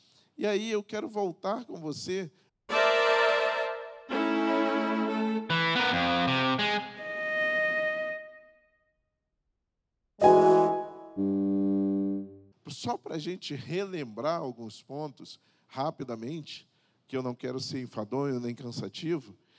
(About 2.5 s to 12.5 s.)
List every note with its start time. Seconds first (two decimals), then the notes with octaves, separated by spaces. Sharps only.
2.71 A#4 C5 D5 E5 A5
4.10 A3 C#4 D#4 E4
5.07 A3 A4
5.50 E3
5.75 B3 A#4
5.93 F2
6.27 C3
6.59 G#3
7.02 D#5
10.21 D2 E3 G#3 F#4 D#5 G#5
11.17 G2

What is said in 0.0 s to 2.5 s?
E aí eu quero voltar com você,